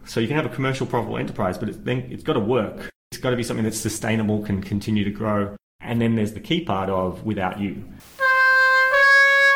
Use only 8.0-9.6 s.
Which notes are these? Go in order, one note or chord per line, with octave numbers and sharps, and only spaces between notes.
C5
C#5